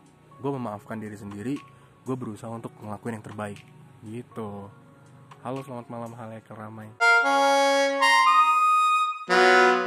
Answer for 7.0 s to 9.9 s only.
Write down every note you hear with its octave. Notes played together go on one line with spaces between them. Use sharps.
A#4 F5
C#4
A#5 C6
D#6
F#3 B3 F4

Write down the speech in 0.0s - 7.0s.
gue memaafkan diri sendiri gue berusaha untuk ngelakuin yang terbaik. Gitu. Halo selamat malam hal yang ramai.